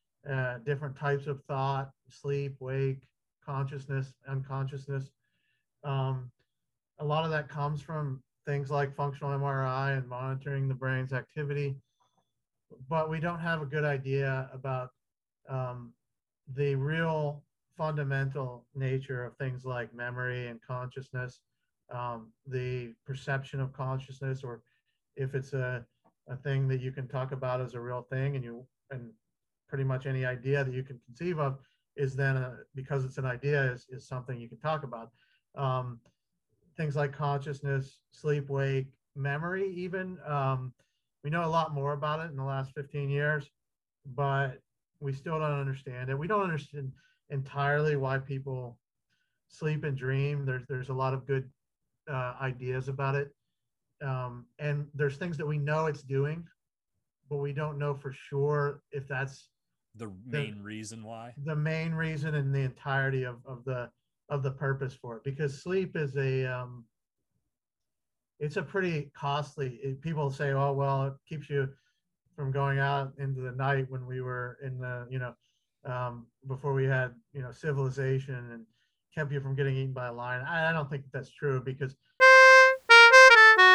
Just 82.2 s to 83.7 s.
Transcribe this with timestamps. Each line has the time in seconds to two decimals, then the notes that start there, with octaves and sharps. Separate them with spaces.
82.21 C5
82.90 A#4
83.13 C5
83.30 A#4
83.36 A4
83.58 F#4